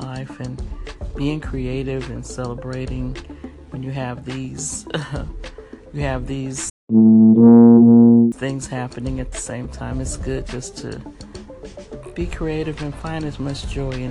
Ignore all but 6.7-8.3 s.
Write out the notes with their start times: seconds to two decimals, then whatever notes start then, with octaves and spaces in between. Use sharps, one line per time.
6.91 A2
7.36 A#2
7.80 A#2